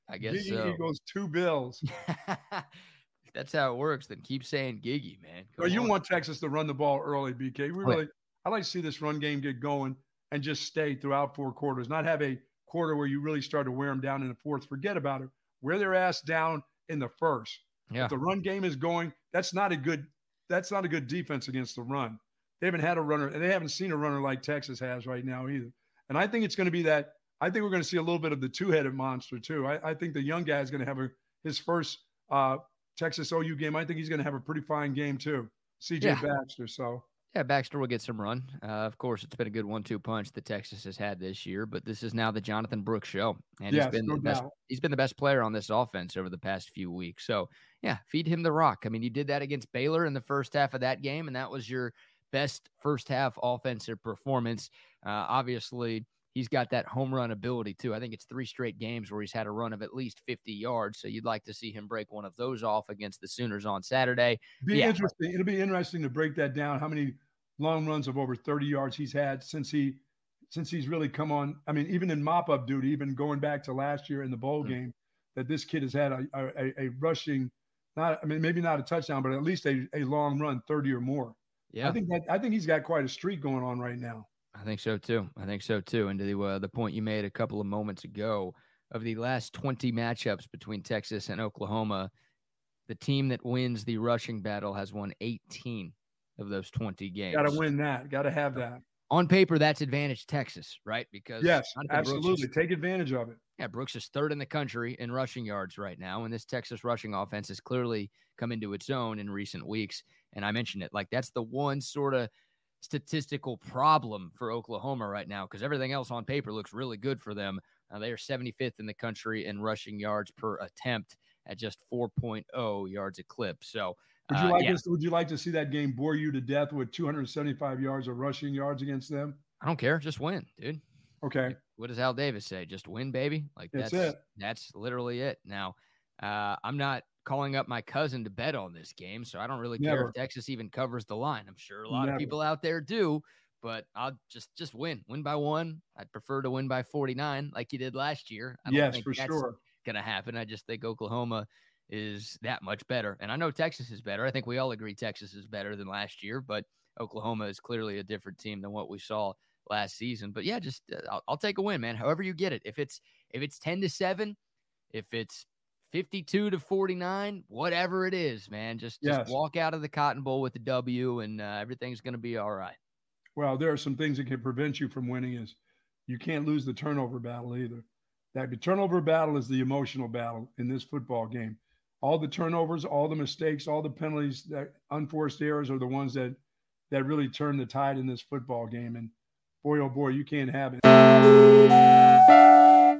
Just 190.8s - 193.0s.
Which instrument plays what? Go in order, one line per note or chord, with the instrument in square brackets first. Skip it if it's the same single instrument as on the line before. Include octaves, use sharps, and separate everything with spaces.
[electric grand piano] C3 A3 [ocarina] E5
[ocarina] G#4
F#5
[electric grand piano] D4 E5 F5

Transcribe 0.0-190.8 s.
I guess Giggy so. equals two bills. If That's how it works. Then keep saying Giggy, man. Well, you on. want Texas to run the ball early, BK. We yeah. really, I like to see this run game get going and just stay throughout four quarters, not have a quarter where you really start to wear them down in the fourth. Forget about it. Wear their ass down in the first. Yeah. If the run game is going, that's not a good. That's not a good defense against the run. they haven't had a runner, and they haven't seen a runner like Texas has right now either. And I think it's going to be that. I think we're going to see a little bit of the two-headed monster too. I, I think the young guy is going to have a, his first uh, Texas OU game. I think he's going to have a pretty fine game too. CJ yeah. Baxter. So yeah, Baxter will get some run. Uh, of course, it's been a good one-two punch that Texas has had this year, but this is now the Jonathan Brooks show, and yes, he's been no the best. He's been the best player on this offense over the past few weeks. So yeah, feed him the rock. I mean, you did that against Baylor in the first half of that game, and that was your best first half offensive performance. Uh, obviously, he's got that home run ability too. I think it's three straight games where he's had a run of at least 50 yards. So you'd like to see him break one of those off against the Sooners on Saturday. Be yeah. interesting. It'll be interesting to break that down. How many long runs of over 30 yards he's had since he since he's really come on. I mean, even in mop up duty, even going back to last year in the bowl mm-hmm. game, that this kid has had a, a, a, rushing, not I mean maybe not a touchdown, but at least a, a long run, 30 or more. Yeah, I think that I think he's got quite a streak going on right now. I think so too. I think so too. And to the uh, the point you made a couple of moments ago of the last 20 matchups between Texas and Oklahoma, the team that wins the rushing battle has won 18 of those 20 games. Got to win that. Got to have that. On paper, that's advantage Texas, right? Because yes, absolutely, is, take advantage of it. Yeah, Brooks is third in the country in rushing yards right now, and this Texas rushing offense has clearly come into its own in recent weeks. And I mentioned it, like that's the one sort of statistical problem for Oklahoma right now because everything else on paper looks really good for them. Uh, they are 75th in the country in rushing yards per attempt at just 4.0 yards a clip. So would you uh, like yeah. Would you like to see that game bore you to death with 275 yards of rushing yards against them? I don't care. Just win, dude. Okay. What does Al Davis say? Just win, baby. Like that's that's, it. that's literally it. Now, uh, I'm not calling up my cousin to bet on this game, so I don't really Never. care if Texas even covers the line. I'm sure a lot Never. of people out there do, but I'll just just win, win by one. I'd prefer to win by 49, like you did last year. I yes, for sure. Going to happen. I just think Oklahoma is that much better. And I know Texas is better. I think we all agree Texas is better than last year, but Oklahoma is clearly a different team than what we saw last season. But yeah, just uh, I'll, I'll, take a win, man. However you get it. If it's if it's 10 to 7, if it's 52 to 49, whatever it is, man, just, yes. just walk out of the Cotton Bowl with the W and uh, everything's going to be all right. Well, there are some things that can prevent you from winning is you can't lose the turnover battle either. That the turnover battle is the emotional battle in this football game all the turnovers, all the mistakes, all the penalties, that unforced errors are the ones that that really turn the tide in this football game. And boy, oh boy, you can't have it.